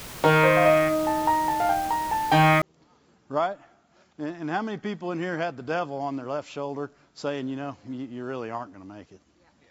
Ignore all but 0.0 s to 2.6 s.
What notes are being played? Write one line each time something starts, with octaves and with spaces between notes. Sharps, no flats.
D#3 A#4
C5
F5
D#5
A5
A#5
A5
F5
G5
A#5
A5
D#3 G5